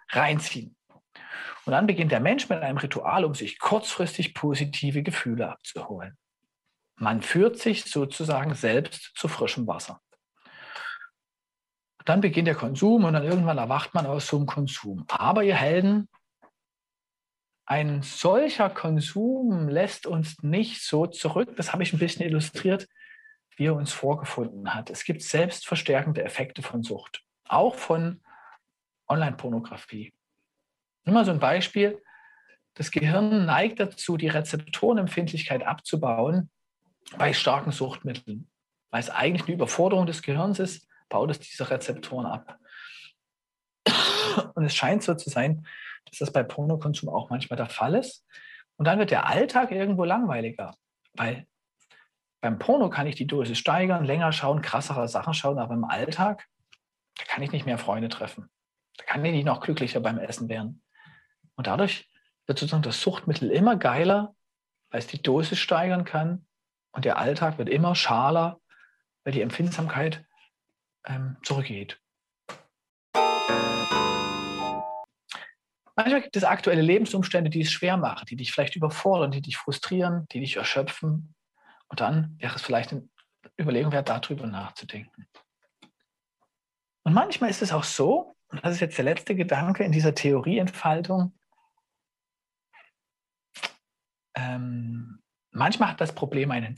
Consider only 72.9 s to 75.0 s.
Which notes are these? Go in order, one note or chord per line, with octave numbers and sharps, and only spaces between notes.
G#3 A#3 F4 G4 A4 A5 D#6
C#2 A#2 C#5
D2 G2 A4 B4 C6
D#5 G5 A5